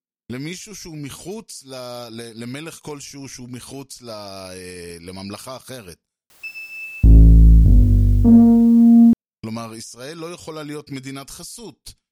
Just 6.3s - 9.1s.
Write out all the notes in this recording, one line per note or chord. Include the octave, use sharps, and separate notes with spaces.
E7
A1
G1
A#3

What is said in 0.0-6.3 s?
למישהו שהוא מחוץ, ל... ל- למלך כלשהו שהוא מחוץ ל... אה, לממלכה אחרת.